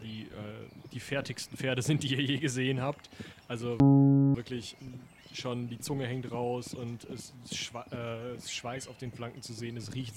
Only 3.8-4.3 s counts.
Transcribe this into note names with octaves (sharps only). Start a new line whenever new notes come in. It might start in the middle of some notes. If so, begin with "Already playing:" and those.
Already playing: C#3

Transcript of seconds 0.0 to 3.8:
die, äh, die fertigsten Pferde sind, die ihr je gesehen habt. Also